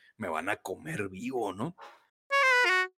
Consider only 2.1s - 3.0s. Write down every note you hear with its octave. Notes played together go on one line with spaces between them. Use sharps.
C#5
C5
B4
F4
F#4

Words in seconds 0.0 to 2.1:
me van a comer vivo, ¿no?